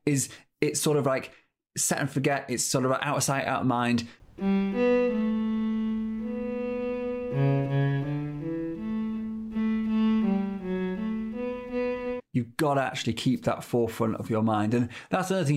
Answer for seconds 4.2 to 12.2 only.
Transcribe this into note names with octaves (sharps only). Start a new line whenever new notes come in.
G3
B3
A3
B3
C#3
C#3
D3
E3
A3
A3
A3
G3
F#3
A3
B3
B3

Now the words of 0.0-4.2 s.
Is it's sort of like set and forget. It's sort of out of sight, out of mind.